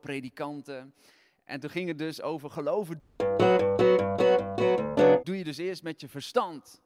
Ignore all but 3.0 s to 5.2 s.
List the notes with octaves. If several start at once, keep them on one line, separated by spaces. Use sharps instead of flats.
G2
F#3 B3 F#4
G2
F#3 B3 F#4
G2
F#3 B3 F#4
G2
F#3 B3 F#4
D2
C#3 F#3 B3 D4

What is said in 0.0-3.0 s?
predikanten. En toen ging het dus over geloven